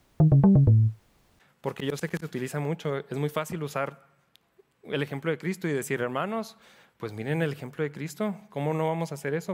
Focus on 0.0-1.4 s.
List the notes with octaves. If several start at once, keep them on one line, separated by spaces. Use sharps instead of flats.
D#3
C#3
G3
C#3
A2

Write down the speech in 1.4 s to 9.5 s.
porque yo sé que se utiliza mucho. Es muy fácil usar el ejemplo de Cristo y decir, hermanos, pues miren el ejemplo de Cristo, ¿cómo no vamos a hacer eso?